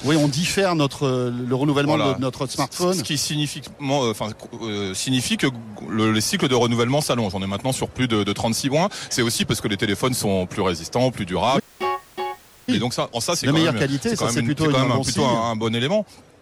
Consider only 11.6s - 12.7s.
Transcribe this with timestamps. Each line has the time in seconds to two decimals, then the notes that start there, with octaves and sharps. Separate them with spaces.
11.81 F#4 C#5 G#5 C#6
12.17 F#4 C#5 G#5 C#6